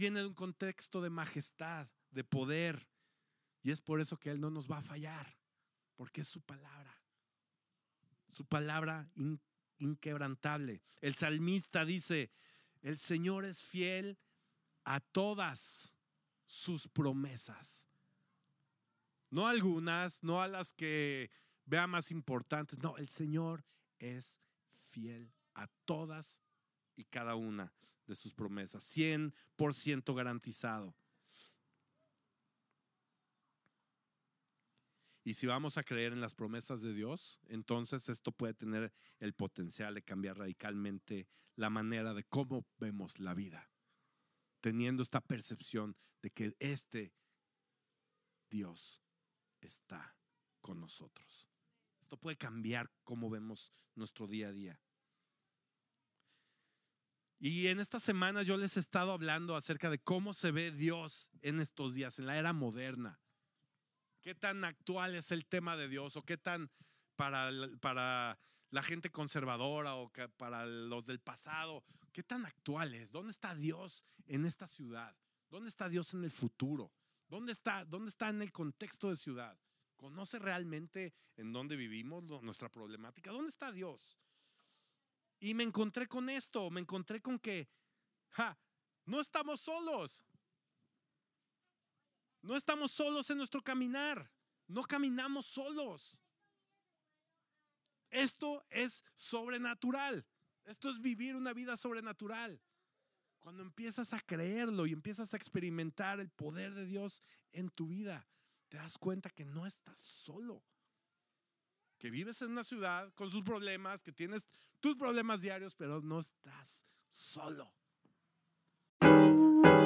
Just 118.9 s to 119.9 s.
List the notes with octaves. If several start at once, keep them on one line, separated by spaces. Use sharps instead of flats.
D#3 G3 C#4 D#4 G#4 B4
D#3 G3 C#4 G#4 B4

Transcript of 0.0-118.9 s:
viene de un contexto de majestad, de poder. Y es por eso que Él no nos va a fallar, porque es su palabra. Su palabra inquebrantable. El salmista dice, el Señor es fiel a todas sus promesas. No algunas, no a las que vea más importantes. No, el Señor es fiel a todas y cada una de sus promesas. 100% garantizado. Y si vamos a creer en las promesas de Dios, entonces esto puede tener el potencial de cambiar radicalmente la manera de cómo vemos la vida, teniendo esta percepción de que este Dios está con nosotros. Esto puede cambiar cómo vemos nuestro día a día. Y en estas semanas yo les he estado hablando acerca de cómo se ve Dios en estos días, en la era moderna qué tan actual es el tema de Dios o qué tan para, para la gente conservadora o para los del pasado, qué tan actual es. ¿Dónde está Dios en esta ciudad? ¿Dónde está Dios en el futuro? ¿Dónde está, dónde está en el contexto de ciudad? ¿Conoce realmente en dónde vivimos nuestra problemática? ¿Dónde está Dios? Y me encontré con esto, me encontré con que, ja, no estamos solos. No estamos solos en nuestro caminar. No caminamos solos. Esto es sobrenatural. Esto es vivir una vida sobrenatural. Cuando empiezas a creerlo y empiezas a experimentar el poder de Dios en tu vida, te das cuenta que no estás solo. Que vives en una ciudad con sus problemas, que tienes tus problemas diarios, pero no estás solo